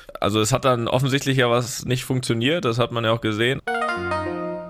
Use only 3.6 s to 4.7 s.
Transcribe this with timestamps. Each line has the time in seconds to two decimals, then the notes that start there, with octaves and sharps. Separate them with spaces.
3.67 A#3 F#5
3.74 F5
3.81 D#5
3.88 F4 F5
3.97 F#2
4.11 D#4 D#5
4.26 F3